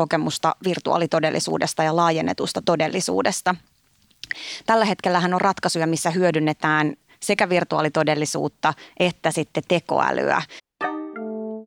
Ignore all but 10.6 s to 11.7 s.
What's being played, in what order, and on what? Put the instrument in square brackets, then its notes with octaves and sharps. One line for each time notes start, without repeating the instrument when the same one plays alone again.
[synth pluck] D#4 D#5 A5 [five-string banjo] G4 F#5
[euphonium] A3 [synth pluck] F5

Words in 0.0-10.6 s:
kokemusta virtuaalitodellisuudesta ja laajennetusta todellisuudesta. Tällä hetkellähän on ratkaisuja, missä hyödynnetään sekä virtuaalitodellisuutta että sitten tekoälyä.